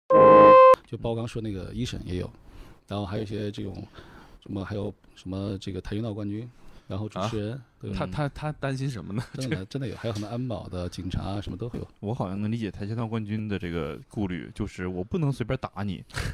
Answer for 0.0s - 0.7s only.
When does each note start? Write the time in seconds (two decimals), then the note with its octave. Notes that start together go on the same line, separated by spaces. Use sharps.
0.11 A1 G#2 D#3 C5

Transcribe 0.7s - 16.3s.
就包括刚刚说那个一审也有，然后还有一些这种什么，还有什么这个跆拳道冠军，然后主持人，对他他他担心什么呢？真的 真的有，还有很多安保的、警察啊什么都会有。我好像能理解跆拳道冠军的这个顾虑，就是我不能随便打你，